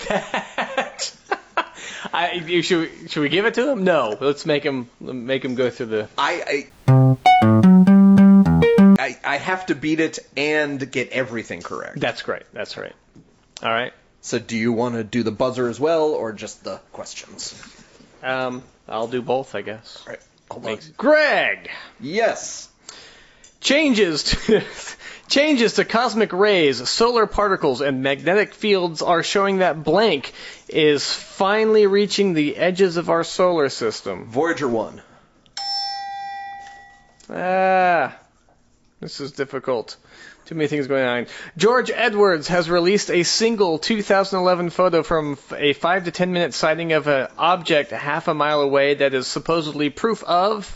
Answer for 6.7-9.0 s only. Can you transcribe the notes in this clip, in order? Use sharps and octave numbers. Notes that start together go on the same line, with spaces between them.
C3
F#5
A2
F#3
G3
G3
E2
A#4
G3